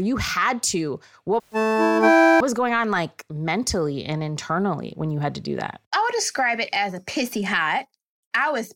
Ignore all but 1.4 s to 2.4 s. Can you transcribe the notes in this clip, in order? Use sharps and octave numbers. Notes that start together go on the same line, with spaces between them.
A3 A5
E4
E4 G5